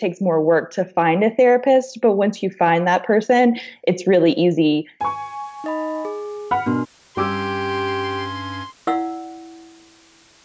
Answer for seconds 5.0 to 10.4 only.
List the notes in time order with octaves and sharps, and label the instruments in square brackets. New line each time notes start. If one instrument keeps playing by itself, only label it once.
[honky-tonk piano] G#5 C#6
[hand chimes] D#4 D#5 B5
G#4
[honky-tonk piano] F#5 B5 F6
[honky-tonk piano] B2 [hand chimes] D4 A#4 C6
[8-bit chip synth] G2 C#4 G#6 [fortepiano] G3 D6 E6 [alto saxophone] G4 [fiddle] C6
[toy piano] E4 D5 F5 F#5 E6